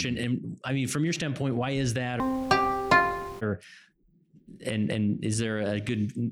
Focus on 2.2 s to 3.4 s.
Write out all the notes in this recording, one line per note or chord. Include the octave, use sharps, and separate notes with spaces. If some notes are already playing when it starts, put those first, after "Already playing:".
Already playing: C4
G4
F4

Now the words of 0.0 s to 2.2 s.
And and I mean, from your standpoint, why is that?